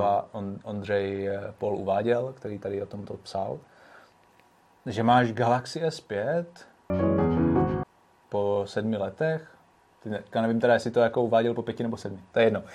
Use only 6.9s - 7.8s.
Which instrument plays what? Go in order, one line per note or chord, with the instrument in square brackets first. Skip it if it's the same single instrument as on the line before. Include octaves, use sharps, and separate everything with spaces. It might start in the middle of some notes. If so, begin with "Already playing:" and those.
Already playing: [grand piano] F#2 D5
E3 G#3 C#5
E2 G#4
C#3 E3
G#1 F#4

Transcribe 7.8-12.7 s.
po sedmi letech, teďka nevím teda, jestli to jako uváděl po pěti nebo sedmi, to je jedno.